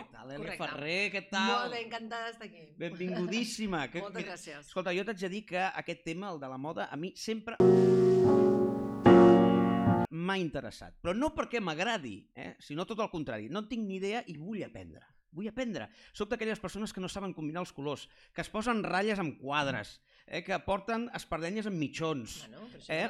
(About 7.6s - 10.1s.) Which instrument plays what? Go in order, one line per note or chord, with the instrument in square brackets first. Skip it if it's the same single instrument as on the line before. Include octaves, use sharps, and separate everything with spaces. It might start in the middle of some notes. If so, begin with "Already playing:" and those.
Already playing: [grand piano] C3 F#3 A#3 [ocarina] F#4
[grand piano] A#2 G#3 C#4
[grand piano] A#2 F#3 A#3 C#4 [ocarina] F4
[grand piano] A#2 F3